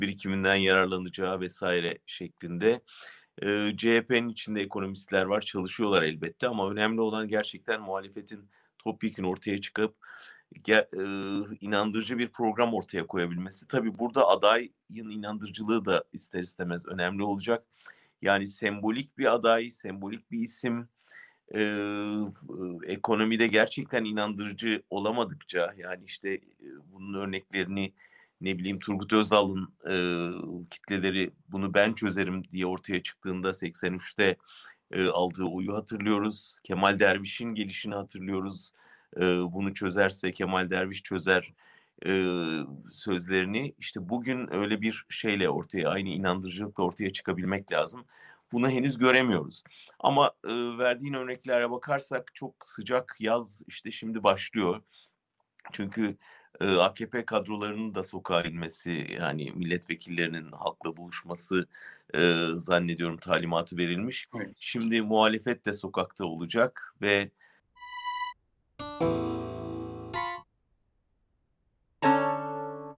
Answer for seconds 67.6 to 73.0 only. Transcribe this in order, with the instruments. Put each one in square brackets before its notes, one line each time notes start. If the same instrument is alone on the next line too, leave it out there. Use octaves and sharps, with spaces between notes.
[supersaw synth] B5
[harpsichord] D4
[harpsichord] A1 E2 [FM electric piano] E3 B3 E4
[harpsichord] F4 [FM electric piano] A5 B5 C#6
[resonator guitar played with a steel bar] D3 C#4 A4 C#5 A5 A#5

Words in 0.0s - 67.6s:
birikiminden yararlanacağı vesaire şeklinde. E, CHP'nin içinde ekonomistler var, çalışıyorlar elbette ama önemli olan gerçekten muhalefetin topyekun ortaya çıkıp e, inandırıcı bir program ortaya koyabilmesi. Tabii burada adayın inandırıcılığı da ister istemez önemli olacak. Yani sembolik bir aday, sembolik bir isim, e, ekonomide gerçekten inandırıcı olamadıkça yani işte e, bunun örneklerini ne bileyim Turgut Özal'ın e, kitleleri bunu ben çözerim diye ortaya çıktığında 83'te e, aldığı oyu hatırlıyoruz. Kemal Derviş'in gelişini hatırlıyoruz. E, bunu çözerse Kemal Derviş çözer e, sözlerini işte bugün öyle bir şeyle ortaya aynı inandırıcılıkla ortaya çıkabilmek lazım. Bunu henüz göremiyoruz. Ama e, verdiğin örneklere bakarsak çok sıcak yaz işte şimdi başlıyor. Çünkü e, AKP kadrolarının da sokağa inmesi yani milletvekillerinin halkla buluşması e, zannediyorum talimatı verilmiş. Evet. Şimdi muhalefet de sokakta olacak ve